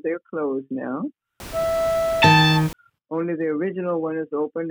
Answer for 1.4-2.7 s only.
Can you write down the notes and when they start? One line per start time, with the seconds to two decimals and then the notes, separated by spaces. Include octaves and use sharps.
1.54 E5
2.24 D#3 A5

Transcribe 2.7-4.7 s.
Only the original one is open,